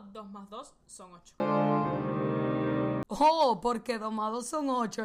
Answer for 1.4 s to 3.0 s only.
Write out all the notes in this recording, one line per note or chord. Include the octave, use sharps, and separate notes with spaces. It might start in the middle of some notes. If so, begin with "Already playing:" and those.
Already playing: D3 G#3 D4 F4 C5
D2 C3 D#3 G3